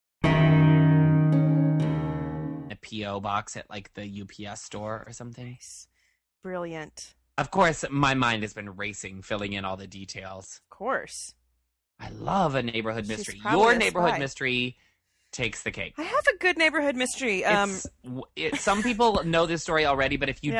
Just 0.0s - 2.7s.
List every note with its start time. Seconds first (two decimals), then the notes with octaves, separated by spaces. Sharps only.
0.24 F#2 D#3 C#4 E5
1.32 C#4
1.80 D#2 C#3